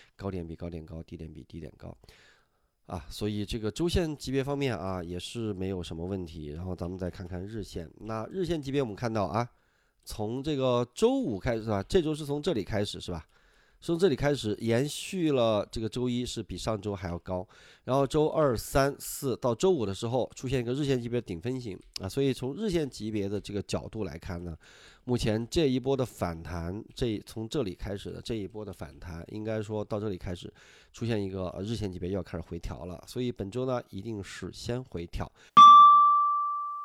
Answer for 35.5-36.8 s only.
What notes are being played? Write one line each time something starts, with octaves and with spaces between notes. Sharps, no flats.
D6